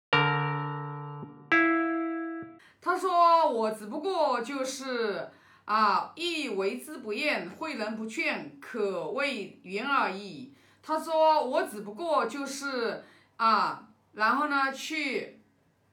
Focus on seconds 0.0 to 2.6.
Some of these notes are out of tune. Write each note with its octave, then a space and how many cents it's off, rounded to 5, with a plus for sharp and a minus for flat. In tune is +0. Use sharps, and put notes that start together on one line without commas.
D3 -20 A#4 +0 A#5 -40
E4 +0 F5 +0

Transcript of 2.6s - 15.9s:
他说：“我只不过就是啊，亦为之不厌，诲人不倦，可谓云而已。”他说：“我只不过就是啊，然后呢，去。”